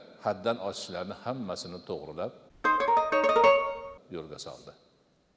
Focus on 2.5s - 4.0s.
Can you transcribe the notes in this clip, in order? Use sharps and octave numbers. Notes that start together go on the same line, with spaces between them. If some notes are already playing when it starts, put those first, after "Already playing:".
D#4 C5
C#5
A#4
D#5
D#4 C#5
C#5
D#5
A#4
C#5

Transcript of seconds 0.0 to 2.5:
haddan oshishlarni hammasini to'g'rilab